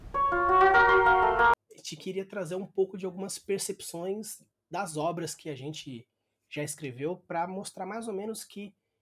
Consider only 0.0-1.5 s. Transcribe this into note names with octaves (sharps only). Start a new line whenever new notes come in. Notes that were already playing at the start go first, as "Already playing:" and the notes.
C#5
F4
F#4
F#4
A#4
C6
F5
A3
A#3